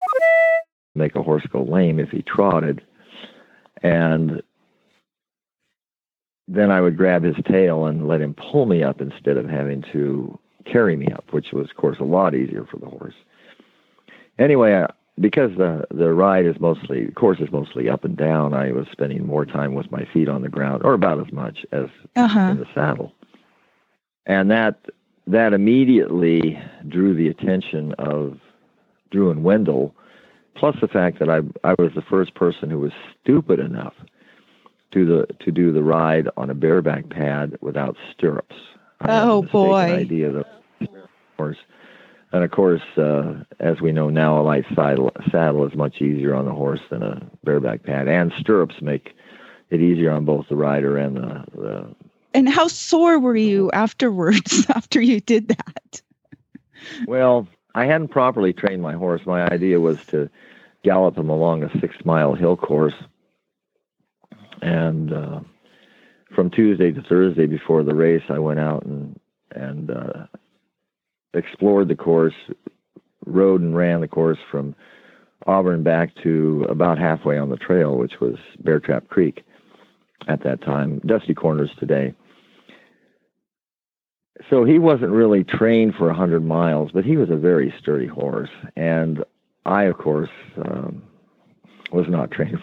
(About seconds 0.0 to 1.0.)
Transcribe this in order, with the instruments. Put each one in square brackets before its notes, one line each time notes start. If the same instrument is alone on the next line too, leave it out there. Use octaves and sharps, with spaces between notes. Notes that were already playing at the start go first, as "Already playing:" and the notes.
[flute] F#5
D#6
C5
E5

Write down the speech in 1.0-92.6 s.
make a horse go lame if he trotted. And then I would grab his tail and let him pull me up instead of having to carry me up, which was, of course, a lot easier for the horse. Anyway, I, because the the ride is mostly, the course is mostly up and down, I was spending more time with my feet on the ground, or about as much as Uh-huh. in the saddle. And that that immediately drew the attention of Drew and Wendell, plus the fact that I I was the first person who was stupid enough to the to do the ride on a bareback pad without stirrups. I had a Oh, boy. Idea horse. And of course, uh, as we know now, a light saddle, saddle is much easier on the horse than a bareback pad, and stirrups make it easier on both the rider and the, the And how sore were you afterwards after you did that? Well, I hadn't properly trained my horse. My idea was to gallop him along a six mile hill course. And uh, from Tuesday to Thursday before the race, I went out and, and uh, explored the course, rode and ran the course from Auburn back to about halfway on the trail, which was Bear Trap Creek at that time, Dusty Corners today so he wasn't really trained for a 100 miles, but he was a very sturdy horse. And I, of course, um, was not trained